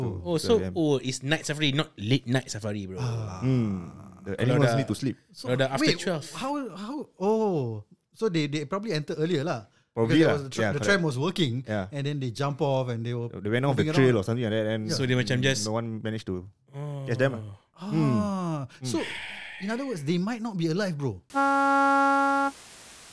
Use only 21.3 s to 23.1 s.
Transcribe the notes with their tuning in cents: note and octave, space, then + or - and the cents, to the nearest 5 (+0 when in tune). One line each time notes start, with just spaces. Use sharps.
C#4 -5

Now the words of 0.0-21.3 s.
to Oh, so 12 a.m. oh, it's night safari, not late night safari, bro. Hmm. the Kalau animals dah- need to sleep. So, the after wait, 12. How how oh so they they probably entered earlier lah. Probably Because lah. was the, tra- Yeah, the tram was working, Yeah. and then they jump off and they were They went off the trail around. or something like that, and So they macam just- no one managed to catch them. ah. Ah, so in other words, they might not be alive, bro.